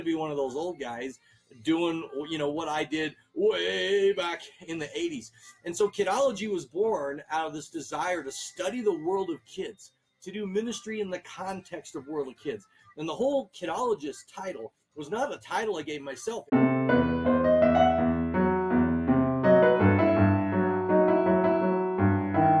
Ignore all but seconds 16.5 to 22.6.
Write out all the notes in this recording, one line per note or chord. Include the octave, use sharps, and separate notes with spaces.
C3 A4
E2 B4
E2 C5
D#5
E2 E5
F#5
E5
E2
F#3
E2
C3
F#3 D#5
B4
G2 A4
E4
G2
F#3
F#3 D#4
E4
F#3 E4
E4
F#3
G2
D#3 E4